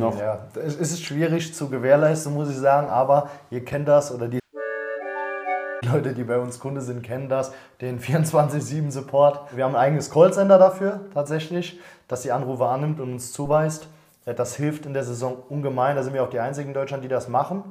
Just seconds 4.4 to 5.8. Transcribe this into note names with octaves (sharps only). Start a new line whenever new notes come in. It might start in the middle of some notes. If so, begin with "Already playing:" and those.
D4 A4 C#5
D4 G4 C#5 F#5
A5
D4 G4 C#5 F#5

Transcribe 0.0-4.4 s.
noch? Ja, es ist schwierig zu gewährleisten, muss ich sagen, aber ihr kennt das oder die